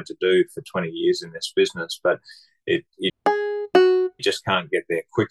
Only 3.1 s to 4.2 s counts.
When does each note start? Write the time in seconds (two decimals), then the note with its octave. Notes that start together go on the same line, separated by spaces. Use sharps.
3.26 G#4
3.75 F#4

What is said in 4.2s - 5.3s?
just can't get there quick